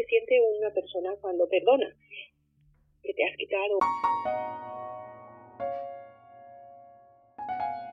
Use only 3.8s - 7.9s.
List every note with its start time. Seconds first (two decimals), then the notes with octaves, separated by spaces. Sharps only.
3.81 A#5 C#6
4.04 A#5 C#6
4.25 D#5 F#5
5.60 C#5 F5
7.38 G#5
7.49 F#5
7.60 F5 G#5